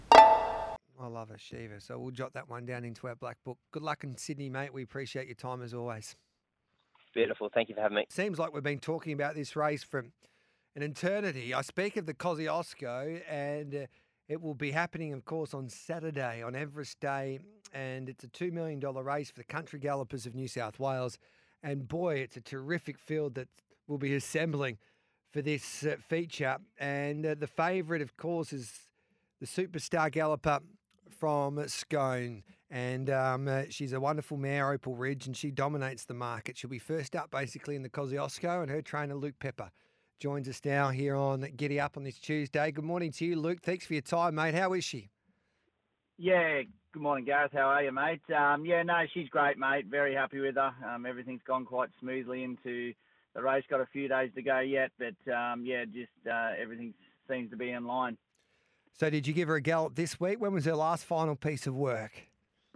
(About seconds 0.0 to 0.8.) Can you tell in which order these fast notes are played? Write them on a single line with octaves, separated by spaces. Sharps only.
A#5 E5 A5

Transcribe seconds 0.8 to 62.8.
I love her, Shiva. So we'll jot that one down into our black book. Good luck in Sydney, mate. We appreciate your time as always. Beautiful. Thank you for having me. Seems like we've been talking about this race from an eternity. I speak of the Kosciuszko, and uh, it will be happening, of course, on Saturday, on Everest Day. And it's a $2 million race for the country gallopers of New South Wales. And boy, it's a terrific field that will be assembling for this uh, feature. And uh, the favourite, of course, is the superstar galloper from Scone. And um, uh, she's a wonderful mare, Opal Ridge, and she dominates the market. She'll be first up basically in the Kosciuszko, and her trainer, Luke Pepper, joins us now here on Giddy Up on this Tuesday. Good morning to you, Luke. Thanks for your time, mate. How is she? Yeah, good morning, Gareth. How are you, mate? Um, yeah, no, she's great, mate. Very happy with her. Um, everything's gone quite smoothly into the race. Got a few days to go yet, but um, yeah, just uh, everything seems to be in line. So, did you give her a gallop this week? When was her last final piece of work?